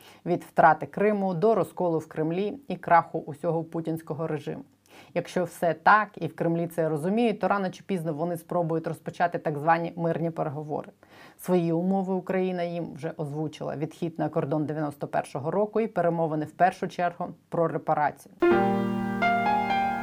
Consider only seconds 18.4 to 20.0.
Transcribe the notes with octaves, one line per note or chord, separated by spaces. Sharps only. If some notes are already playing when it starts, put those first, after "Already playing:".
F4
A#2 G3 A#3 G4
F5
G#5
G5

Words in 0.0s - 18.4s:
від втрати Криму до розколу в Кремлі і краху усього путінського режиму. Якщо все так і в Кремлі це розуміють, то рано чи пізно вони спробують розпочати так звані мирні переговори. Свої умови Україна їм вже озвучила: відхід на кордон 91-го року і перемовини в першу чергу про репарацію.